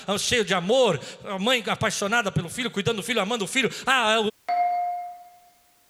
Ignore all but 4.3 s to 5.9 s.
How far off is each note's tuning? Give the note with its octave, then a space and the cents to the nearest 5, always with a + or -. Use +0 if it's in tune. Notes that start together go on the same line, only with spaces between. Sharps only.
F5 +25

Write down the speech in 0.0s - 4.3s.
ah, cheio de amor. A mãe apaixonada pelo filho, cuidando do filho, amando o filho. Ah,